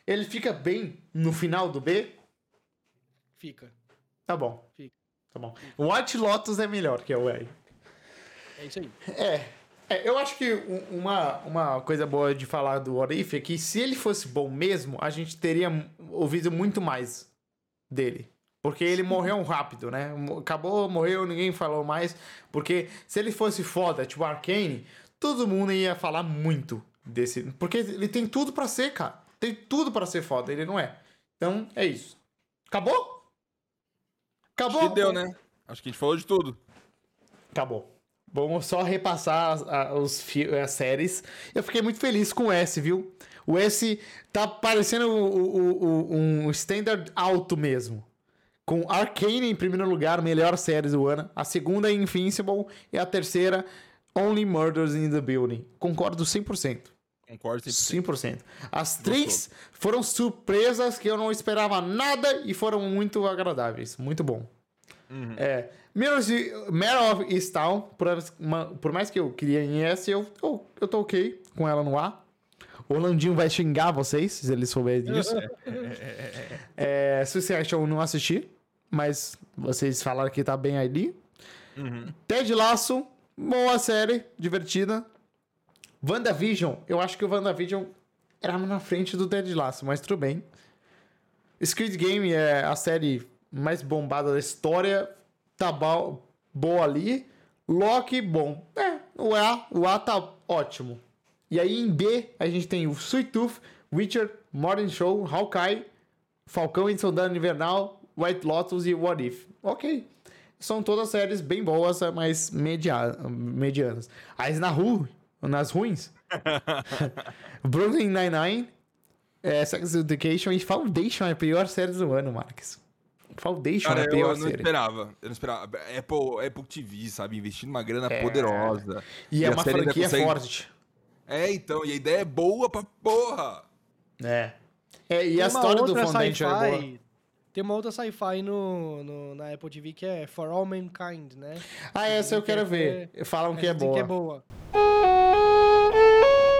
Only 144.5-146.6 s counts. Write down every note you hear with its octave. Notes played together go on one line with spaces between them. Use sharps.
G#4
F#4
G#4
A4
C#5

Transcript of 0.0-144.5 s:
Ele fica bem no final do B? Fica. Tá bom. Fica. Tá bom. White Lotus é melhor que o E. É isso aí. É. É, eu acho que uma, uma coisa boa de falar do Orif é que se ele fosse bom mesmo, a gente teria ouvido muito mais dele. Porque ele morreu rápido, né? Acabou, morreu, ninguém falou mais. Porque se ele fosse foda, tipo Arcane, todo mundo ia falar muito desse. Porque ele tem tudo pra ser, cara. Tem tudo pra ser foda, ele não é. Então, é isso. Acabou? Acabou? Acho que deu, né? Acho que a gente falou de tudo. Acabou. Vamos só repassar as, a- os, fi- as séries. Eu fiquei muito feliz com o S, viu? O S tá parecendo o- o- o- um standard alto mesmo. Com Arcane em primeiro lugar, melhor série do ano. A segunda é Invincible. E a terceira, Only Murders in the Building. Concordo 100%. Concordo 100%. 100%. As três foram surpresas que eu não esperava nada e foram muito agradáveis. Muito bom. É, Mirrors Mare of Easttown, por, por mais que eu queria em S, eu, eu, eu tô ok com ela no A. O Orlandinho vai xingar vocês, se ele souber disso. é, Succession eu não assisti, mas vocês falaram que tá bem ali. Ted Lasso, boa série, divertida. WandaVision, eu acho que o WandaVision era na frente do Ted Lasso, mas tudo bem. Squid Game é a série mais bombada da história, tá bo- boa ali. Loki, bom. É, o A, o A tá ótimo. E aí em B, a gente tem o Sweet Tooth, Witcher, Modern Show, Hawkeye, Falcão e Soldado Invernal, White Lotus e What If. Ok. São todas séries bem boas, mas media medianas. Aí na rua, nas ruins, Brooklyn Nine-Nine, é, Sex Education e Foundation é a pior série do ano, Marques. Foundation Cara, é a eu, pior eu não esperava. Eu não esperava. Apple, Apple TV, sabe? Investindo uma grana poderosa. E, é a uma série ainda franquia consegue- forte. É, então. E a ideia é boa pra porra. É. É, e Tem a uma história do Foundation é boa. Tem uma outra sci-fi no, no- na Apple TV que é For All Mankind, né? Ah, essa eu quero que ver. é- Falam que é dizem boa. que é boa.